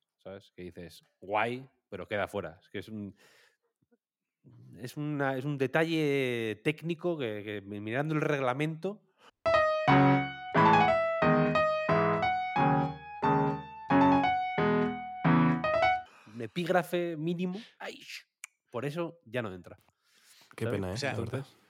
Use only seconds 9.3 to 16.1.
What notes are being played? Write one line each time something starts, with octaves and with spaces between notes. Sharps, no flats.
E5
D#5
C#2 C#3 F#3 F#5
A2 E3 G#3 B5
A5
G#5
F#5
E5
E2 D#3 G#3 D#5
D#5
G#2 E3 G#3 E5
F#5
D#2 C#3 F#3 G#5
D#2 C#3 G#3 A5
F#2 C#3 F#3 G#5
A5
G#5
F#5
E2 B2 G#3
E2 C#3 E3
D#5
E5
F#5